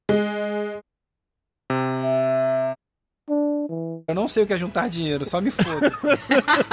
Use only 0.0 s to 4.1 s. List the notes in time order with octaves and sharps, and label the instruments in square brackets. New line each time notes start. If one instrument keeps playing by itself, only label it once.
[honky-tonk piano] G#3
[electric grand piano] C3
[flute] E5
[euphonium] D4
E3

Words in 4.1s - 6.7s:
Eu não sei o que é juntar dinheiro, só me foda.